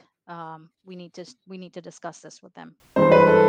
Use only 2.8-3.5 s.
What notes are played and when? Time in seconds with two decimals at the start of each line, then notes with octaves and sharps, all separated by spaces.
2.96 G2 E3 G#3 C5
3.12 B4
3.27 A4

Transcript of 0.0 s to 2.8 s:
um, we need to we need to discuss this with them.